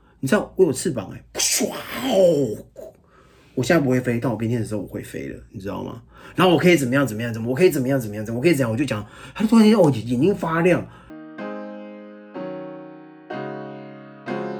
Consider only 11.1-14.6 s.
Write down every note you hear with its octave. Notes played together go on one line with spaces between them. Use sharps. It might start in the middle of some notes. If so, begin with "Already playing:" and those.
Already playing: D#3 A#3 D#4
G#3 C4 D#4 G#4
D#3 F#3 C#4
C#3 G#3 D#4 F#4
C#3 F3 G#3 C4 F#4